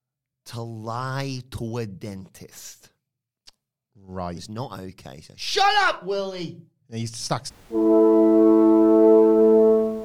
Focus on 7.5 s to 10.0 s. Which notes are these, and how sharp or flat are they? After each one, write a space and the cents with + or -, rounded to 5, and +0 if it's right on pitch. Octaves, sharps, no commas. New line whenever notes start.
A3 +0 E4 +0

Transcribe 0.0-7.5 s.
to lie to a dentist? Right. It's not okay. So shut up, Willie. He's Stacks.